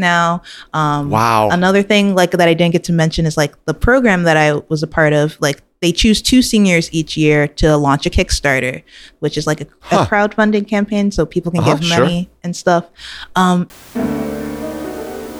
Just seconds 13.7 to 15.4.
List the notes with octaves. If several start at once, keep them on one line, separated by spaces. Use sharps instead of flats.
D2 D3 A3 A#3
D4
C4
D4
D#4
F#4
A4
G4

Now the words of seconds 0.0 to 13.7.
now. Um, Wow. Another thing like that I didn't get to mention is like the program that I was a part of. Like they choose two seniors each year to launch a Kickstarter, which is like a, Huh. a crowdfunding campaign, so people can Uh-huh, give sure. money and stuff. Um,